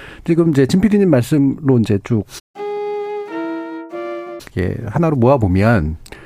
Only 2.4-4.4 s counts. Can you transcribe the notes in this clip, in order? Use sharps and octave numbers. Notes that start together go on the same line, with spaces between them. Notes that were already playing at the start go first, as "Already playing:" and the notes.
G#4
E4 A#4
F4 D5